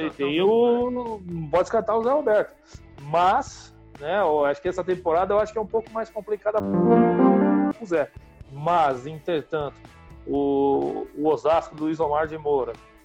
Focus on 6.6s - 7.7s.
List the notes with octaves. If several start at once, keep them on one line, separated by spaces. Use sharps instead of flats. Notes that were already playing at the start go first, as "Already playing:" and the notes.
Already playing: G2
F3
A#3
A#3
G3 C4
D4